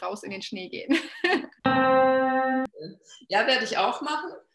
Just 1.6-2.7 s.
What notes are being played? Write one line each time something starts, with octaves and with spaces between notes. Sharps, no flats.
C4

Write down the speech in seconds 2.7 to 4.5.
Ja, werde ich auch machen.